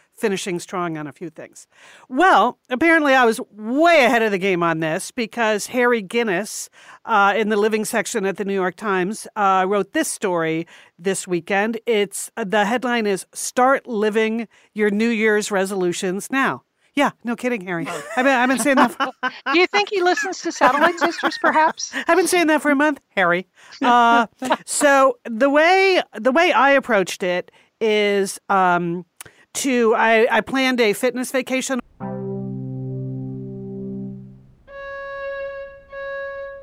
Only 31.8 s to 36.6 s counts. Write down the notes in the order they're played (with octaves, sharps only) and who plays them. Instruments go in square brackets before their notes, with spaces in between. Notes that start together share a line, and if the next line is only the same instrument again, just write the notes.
[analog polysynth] C3 G3
[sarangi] C#5
C#5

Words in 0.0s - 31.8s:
finishing strong on a few things. Well, apparently I was way ahead of the game on this because Harry Guinness uh, in the living section at the New York Times uh, wrote this story this weekend. It's the headline is "Start Living Your New Year's Resolutions Now." Yeah, no kidding, Harry. I've been, I've been saying that. For, Do you think he listens to Satellite Sisters, perhaps? I've been saying that for a month, Harry. Uh, so the way the way I approached it is um, to I, I planned a fitness vacation